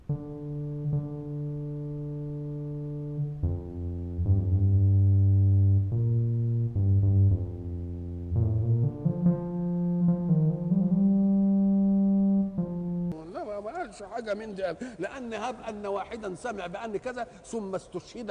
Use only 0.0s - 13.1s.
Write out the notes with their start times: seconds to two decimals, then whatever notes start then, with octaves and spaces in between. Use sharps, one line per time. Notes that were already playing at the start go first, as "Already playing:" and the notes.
0.09 D3
0.93 D3
3.43 F2
4.25 G2
4.38 F2
4.51 G2
5.92 A#2
6.75 G2
7.03 G2
7.31 F2
8.36 A#2
8.42 A2
8.63 A#2
8.83 D3
9.05 F3
9.26 F3
10.08 F3
10.29 D#3
10.50 F3
10.71 G3
10.81 F3
10.91 G3
12.58 F3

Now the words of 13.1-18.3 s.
لا ما قالش حاجة من دي. لأن هب أن واحدا سمع بأن كذا ثم استشهد